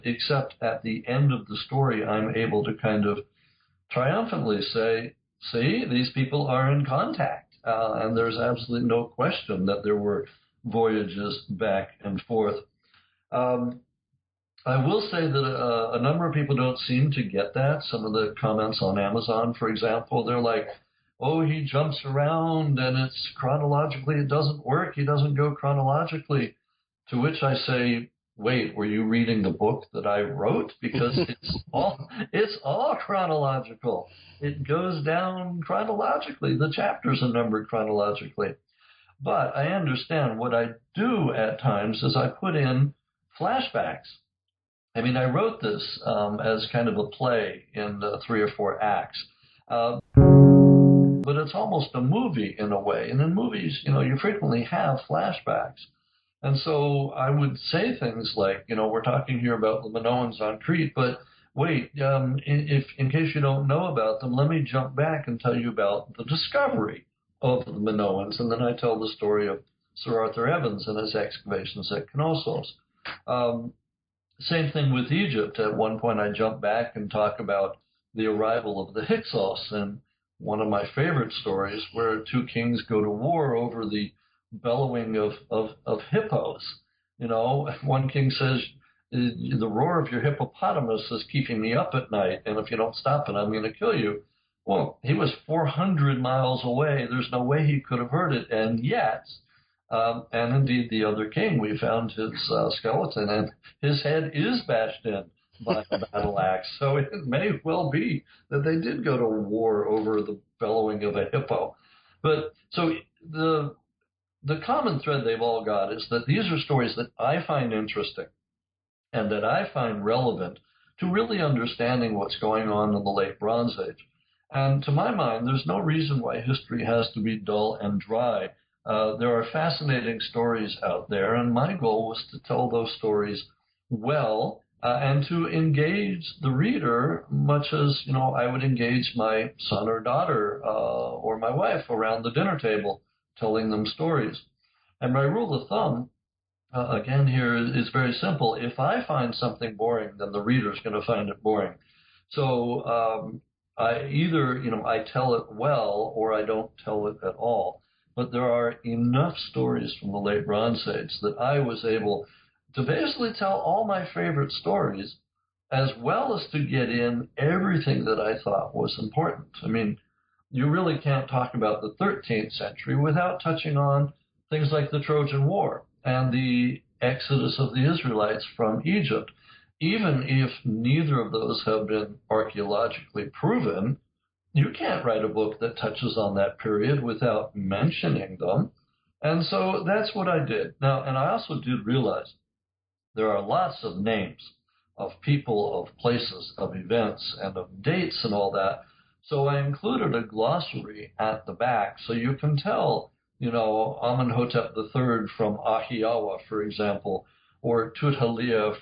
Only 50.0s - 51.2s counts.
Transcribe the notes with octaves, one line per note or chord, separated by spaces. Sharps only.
C#3 F#3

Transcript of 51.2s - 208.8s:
but it's almost a movie in a way. And in movies, you know, you frequently have flashbacks. And so I would say things like, you know, we're talking here about the Minoans on Crete, but wait, um, if in case you don't know about them, let me jump back and tell you about the discovery of the Minoans, and then I tell the story of Sir Arthur Evans and his excavations at Knossos. Um, same thing with Egypt. At one point, I jump back and talk about the arrival of the Hyksos and one of my favorite stories where two kings go to war over the bellowing of, of, of hippos. You know, one king says, the roar of your hippopotamus is keeping me up at night, and if you don't stop it, I'm going to kill you. Well, he was 400 miles away. There's no way he could have heard it, and yet, um, and indeed the other king, we found his uh, skeleton, and his head is bashed in by a battle axe. So it may well be that they did go to war over the bellowing of a hippo. But so the the common thread they've all got is that these are stories that I find interesting and that I find relevant to really understanding what's going on in the late Bronze Age. And to my mind, there's no reason why history has to be dull and dry. Uh, there are fascinating stories out there, and my goal was to tell those stories well uh, and to engage the reader much as you know I would engage my son or daughter uh, or my wife around the dinner table, telling them stories. And my rule of thumb, uh, again, here is, very simple. If I find something boring, then the reader's going to find it boring. So um, I either, you know, I tell it well or I don't tell it at all. But there are enough stories from the late Bronze Age that I was able to basically tell all my favorite stories as well as to get in everything that I thought was important. I mean, you really can't talk about the 13th century without touching on things like the Trojan War and the exodus of the Israelites from Egypt. Even if neither of those have been archaeologically proven, you can't write a book that touches on that period without mentioning them. And so that's what I did. Now, and I also did realize there are lots of names of people, of places, of events, and of dates and all that. So I included a glossary at the back so you can tell, you know, Amenhotep III from Ahhiyawa, for example, or Tudhaliya